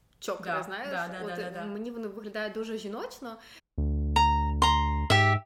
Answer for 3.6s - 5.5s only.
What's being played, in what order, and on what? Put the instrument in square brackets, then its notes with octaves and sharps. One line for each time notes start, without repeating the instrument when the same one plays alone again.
[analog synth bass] D2
[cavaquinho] A#5
A#5 C6
[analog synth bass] G#2 [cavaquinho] G4 E5